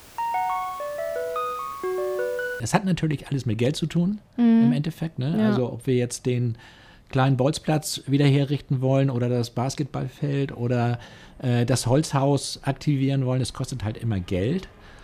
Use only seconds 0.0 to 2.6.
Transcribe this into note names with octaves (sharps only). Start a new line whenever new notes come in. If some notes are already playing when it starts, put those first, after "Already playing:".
A#5
F#5
C#6
D5
E5
B4
D#6
C#6
F#4
D5
B4
F#6